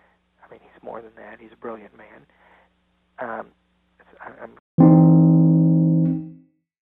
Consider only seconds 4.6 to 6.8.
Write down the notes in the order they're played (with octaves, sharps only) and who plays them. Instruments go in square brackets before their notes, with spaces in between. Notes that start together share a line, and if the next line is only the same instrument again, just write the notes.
[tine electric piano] E3 C4 D#4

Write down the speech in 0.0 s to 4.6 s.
I mean, he's more than that. He's a brilliant man. Um, I'm